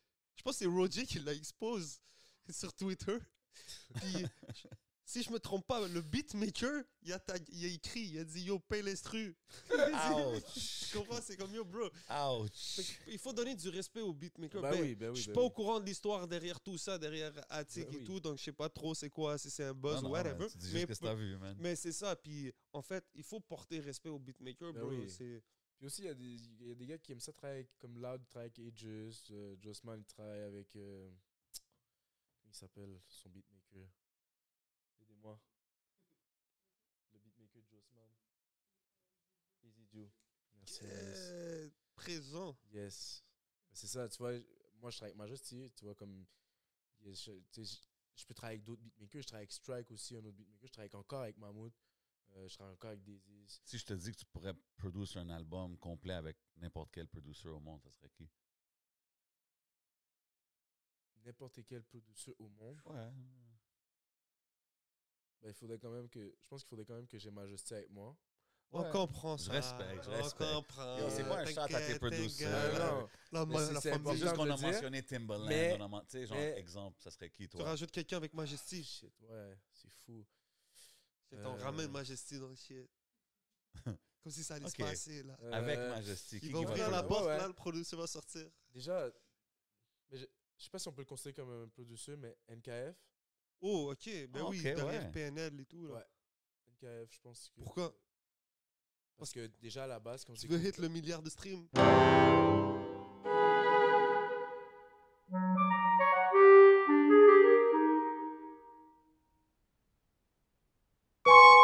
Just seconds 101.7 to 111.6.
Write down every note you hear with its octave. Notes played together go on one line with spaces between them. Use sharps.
E2 G2 C3
G#4 B4
F#3
D6
A#5
C#5
F#5
G4
D4
G#4
G4
A#4
D#4
B4 G#5 C6 C#6